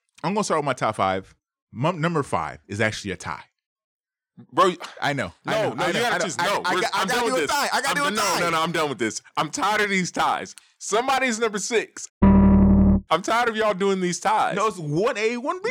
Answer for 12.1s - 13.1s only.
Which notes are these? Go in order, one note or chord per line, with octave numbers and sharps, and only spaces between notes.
D1 G3